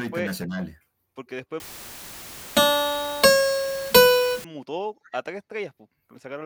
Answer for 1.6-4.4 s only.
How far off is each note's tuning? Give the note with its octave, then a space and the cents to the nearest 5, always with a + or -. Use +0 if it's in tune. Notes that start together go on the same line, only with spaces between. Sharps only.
D4 -20
C#5 -30
B4 +10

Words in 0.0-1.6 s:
después, internacionales. porque después